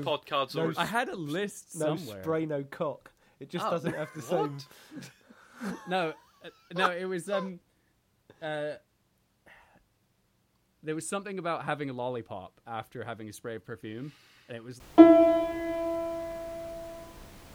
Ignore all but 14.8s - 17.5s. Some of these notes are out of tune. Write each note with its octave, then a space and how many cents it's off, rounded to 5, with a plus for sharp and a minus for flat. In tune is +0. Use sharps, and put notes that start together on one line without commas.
E4 +20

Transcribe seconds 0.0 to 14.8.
podcast's no already. I had a list no somewhere. spray, no cock. It just Oh, doesn't have the same. no, uh, no, it was um, uh, there was something about having a lollipop after having a spray of perfume, and it was